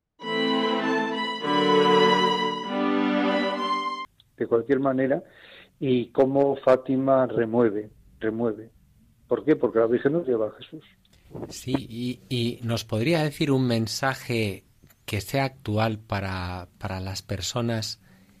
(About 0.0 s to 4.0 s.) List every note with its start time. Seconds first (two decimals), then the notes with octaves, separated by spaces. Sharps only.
0.22 E3 A3 C4 B5
0.83 A5
1.14 B5
1.44 D3 F#3 A#3 B5
2.66 G3 B3 D4
3.26 B5
3.57 C6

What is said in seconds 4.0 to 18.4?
de cualquier manera, y cómo Fátima remueve, remueve. ¿Por qué? Porque la Virgen nos lleva a Jesús. Sí, y, y nos podría decir un mensaje que sea actual para, para las personas